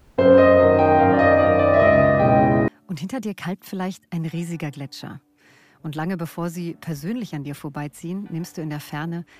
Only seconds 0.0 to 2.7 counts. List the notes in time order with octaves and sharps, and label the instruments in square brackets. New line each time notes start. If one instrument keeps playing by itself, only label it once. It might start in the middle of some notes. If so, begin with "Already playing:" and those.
[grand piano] F#2 C5
D#5
D#3 F#3
G5
F#2 F5
D5
D#5
D#3 F#3 D5
D5
E5
C#2 D#5
B2 G#3 C#4 E4 G5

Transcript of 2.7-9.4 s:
und hinter dir kalbt vielleicht ein riesiger Gletscher. Und lange bevor sie persönlich an dir vorbeiziehen, nimmst du in der Ferne